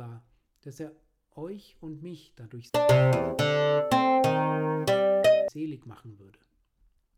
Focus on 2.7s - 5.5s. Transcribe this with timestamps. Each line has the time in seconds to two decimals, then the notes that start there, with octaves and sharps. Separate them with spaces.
2.74 D4
2.89 C3
3.13 E2
3.39 D3
3.91 C4
4.24 D#3
4.88 G3
5.24 D#5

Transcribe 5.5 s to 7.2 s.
selig machen würde.